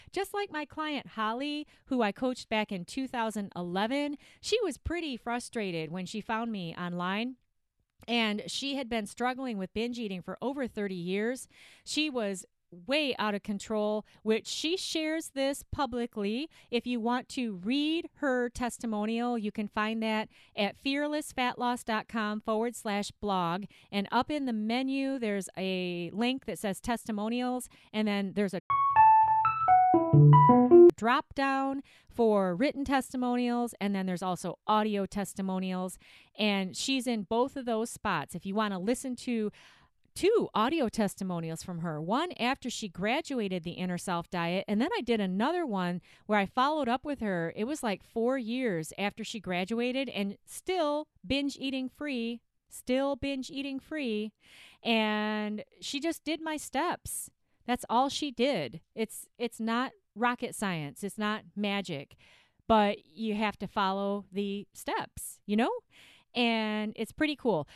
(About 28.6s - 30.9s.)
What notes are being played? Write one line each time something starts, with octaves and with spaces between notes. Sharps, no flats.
C#6
A5
A5
E6
F#5
E4
D3
B5
B3
F4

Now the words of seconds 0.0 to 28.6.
Just like my client Holly, who I coached back in 2011, she was pretty frustrated when she found me online. And she had been struggling with binge eating for over 30 years. She was way out of control, which she shares this publicly. If you want to read her testimonial, you can find that at fearlessfatloss.com forward slash blog. And up in the menu, there's a link that says testimonials, and then there's a